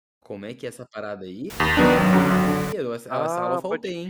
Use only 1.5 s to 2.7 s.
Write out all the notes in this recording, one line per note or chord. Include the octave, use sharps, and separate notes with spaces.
D#2
D#3 F#3 B3 D4
G#1 F#3
F#2 D3
G#1
D3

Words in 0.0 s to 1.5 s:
Como é que é essa parada aí?